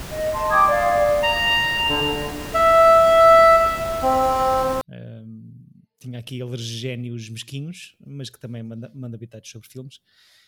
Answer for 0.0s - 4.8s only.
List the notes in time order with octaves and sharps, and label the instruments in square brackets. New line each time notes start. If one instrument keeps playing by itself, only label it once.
[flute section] D#5
D#5 A5 C6
G5 D6 D#6 G#6
D5 F5
[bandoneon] A#5
D3
[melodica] E5
C4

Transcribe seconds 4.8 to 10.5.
Ahm, tinha aqui alergénios mesquinhos, mas que também manda, manda habitados sobre filmes.